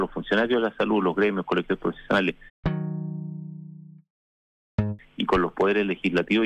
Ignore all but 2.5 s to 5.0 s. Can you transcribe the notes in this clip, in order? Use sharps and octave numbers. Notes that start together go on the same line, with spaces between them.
D#3 F#3
G#2